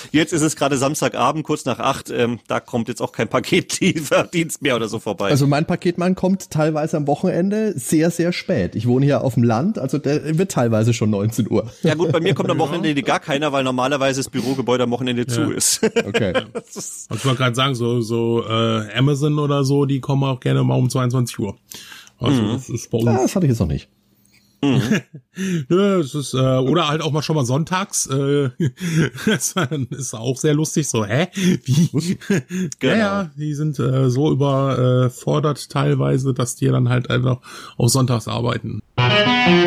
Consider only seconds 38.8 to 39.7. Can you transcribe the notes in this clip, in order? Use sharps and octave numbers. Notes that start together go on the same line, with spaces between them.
B2
G#3
B3
F3